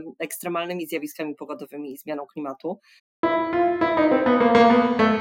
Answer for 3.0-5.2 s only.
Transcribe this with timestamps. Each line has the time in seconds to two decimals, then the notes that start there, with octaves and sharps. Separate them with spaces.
3.23 E4
3.53 F4
3.81 E4
3.97 D#4
4.11 C4
4.26 B3
4.40 A#3
4.55 A#3
4.70 B3
4.99 A3